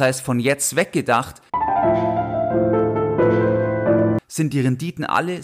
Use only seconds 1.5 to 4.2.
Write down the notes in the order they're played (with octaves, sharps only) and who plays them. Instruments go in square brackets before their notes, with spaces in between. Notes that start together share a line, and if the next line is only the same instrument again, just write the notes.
[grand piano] B5
A5
G5
F5
A2 F3 E5
F5
E5
A2 F3 C5
A4
A4
A2 F3 B4
C5
C5
A2 F3 D5
D5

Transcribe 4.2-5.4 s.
sind die Renditen alle